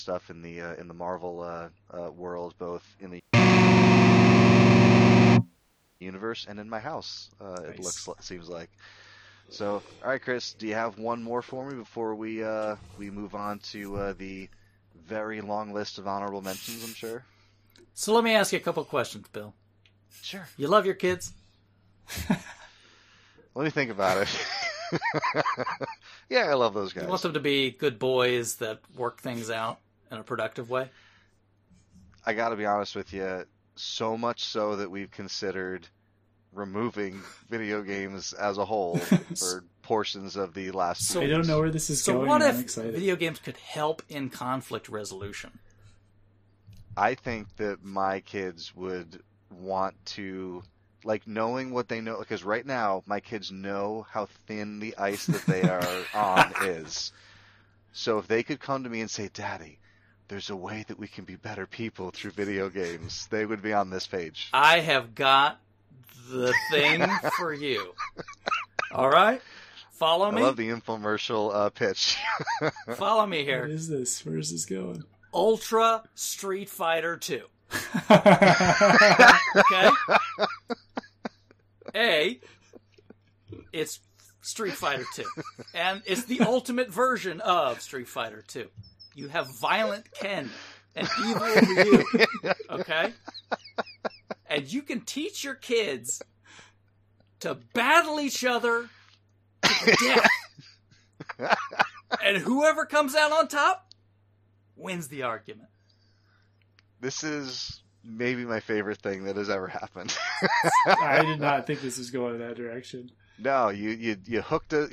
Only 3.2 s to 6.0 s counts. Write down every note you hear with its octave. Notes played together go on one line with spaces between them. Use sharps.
A#2 F#3